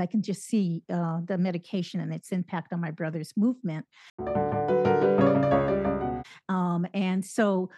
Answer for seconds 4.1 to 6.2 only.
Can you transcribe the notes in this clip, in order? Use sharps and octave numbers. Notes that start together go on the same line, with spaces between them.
D2
D5
D3
D3 D5
F#3 B4
D3 A#4
G3 B4
C#3 C#5
D5
C#3
D5
C#2 C#5
G3 D5
C#2 D5
B2 F#5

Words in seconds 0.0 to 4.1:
I can just see uh, the medication and its impact on my brother's movement.